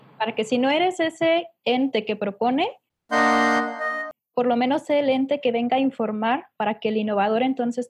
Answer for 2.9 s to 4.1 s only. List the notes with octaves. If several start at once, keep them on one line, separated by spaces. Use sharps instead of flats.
A#3 D4 D#5 F#5 C6 G6
D#5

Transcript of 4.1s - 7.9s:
por lo menos sea el ente que venga a informar para que el innovador entonces